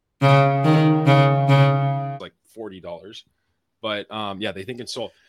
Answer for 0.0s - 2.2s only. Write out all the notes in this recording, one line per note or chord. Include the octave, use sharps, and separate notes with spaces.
C#3
D#3
C#3
C#3